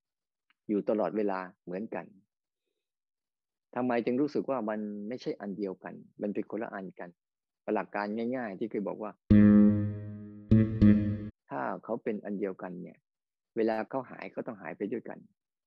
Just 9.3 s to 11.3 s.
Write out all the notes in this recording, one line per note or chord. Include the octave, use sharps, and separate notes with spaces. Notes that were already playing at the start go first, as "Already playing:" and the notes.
G#2
A2
G#2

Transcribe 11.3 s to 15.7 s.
ถ้าเขาเป็นอันเดียวกันเนี่ยเวลาเขาหายเขาต้องหายไปด้วยกัน